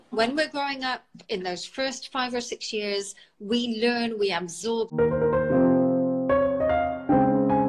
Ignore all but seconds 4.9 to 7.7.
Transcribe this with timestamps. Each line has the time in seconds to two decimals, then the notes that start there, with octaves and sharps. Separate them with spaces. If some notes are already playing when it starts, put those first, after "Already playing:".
Already playing: D#3 A#3
4.98 A#4
5.11 C5
5.21 A#4
5.33 C5
5.50 C3 F3 C4
6.29 C#5
6.60 D#5
6.69 F5
7.09 C#3 G#3 C4 G5
7.50 G#5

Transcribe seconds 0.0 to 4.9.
When we're growing up in those first five or six years, we learn, we absorb